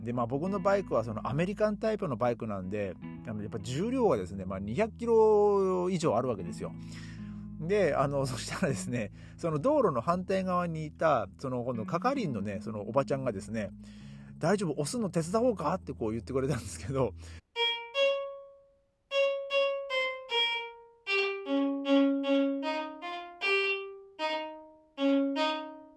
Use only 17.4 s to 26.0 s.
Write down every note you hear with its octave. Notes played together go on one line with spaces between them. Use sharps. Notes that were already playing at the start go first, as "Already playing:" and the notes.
A#4
C#5
C#5
C#5
C5
A#4
G4
C#4
C#4
C#4
D#4
F4
G4
D#4
C#4
D#4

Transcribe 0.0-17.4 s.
でまあ僕のバイクはそのアメリカンタイプのバイクなんで やっぱ重量がですね、まあ、200キロ以上あるわけですよ。で、あの、 そしたらですね、その道路の反対側にいた、その、今度、係員のね、そのおばちゃんがですね、大丈夫、押すの手伝おうかってこう言ってくれたんですけど、